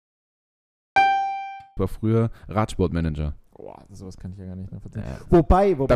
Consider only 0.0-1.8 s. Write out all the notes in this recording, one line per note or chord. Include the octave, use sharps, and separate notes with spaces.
G5